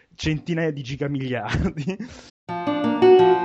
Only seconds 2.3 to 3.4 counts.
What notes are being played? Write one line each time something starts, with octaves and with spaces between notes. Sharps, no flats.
F3
D4
A#3
F#4
F3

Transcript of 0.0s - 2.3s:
centinaia di gigamiliardi.